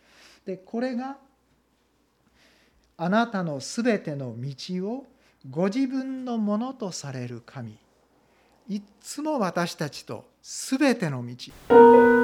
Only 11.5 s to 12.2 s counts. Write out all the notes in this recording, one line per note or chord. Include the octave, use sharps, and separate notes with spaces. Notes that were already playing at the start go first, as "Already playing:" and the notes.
B3 A#4
B4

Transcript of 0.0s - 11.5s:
でこれがあなたのすべての道をご自分のものとされる神。いつも私たちとすべての道